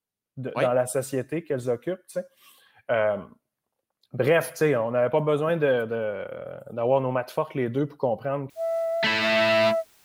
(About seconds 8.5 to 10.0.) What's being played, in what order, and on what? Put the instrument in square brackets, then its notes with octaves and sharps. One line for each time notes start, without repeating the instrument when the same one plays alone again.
[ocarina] E5
[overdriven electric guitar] A3 E4
[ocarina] E5